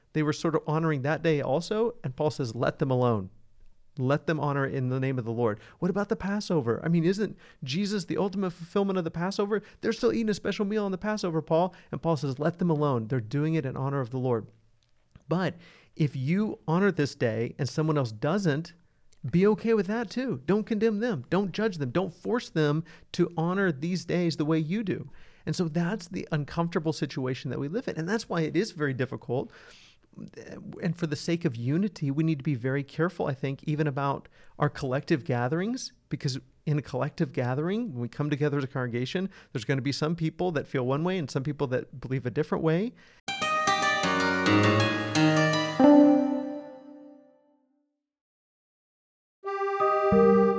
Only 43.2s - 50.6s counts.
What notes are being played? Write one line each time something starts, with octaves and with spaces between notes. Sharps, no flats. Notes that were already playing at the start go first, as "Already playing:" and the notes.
G5
D#5
G4
D5
F#2
A#4
G#2
A2
G#5
D#3
D5
B5
C4 D4
G4
D#5 D#6
G3 A#4